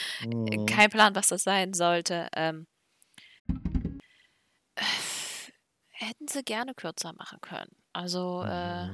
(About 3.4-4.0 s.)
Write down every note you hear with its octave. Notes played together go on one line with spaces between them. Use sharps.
C4
D#4
C4
C#4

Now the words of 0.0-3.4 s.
Mhm. Kein Plan, was das sein sollte. Ähm,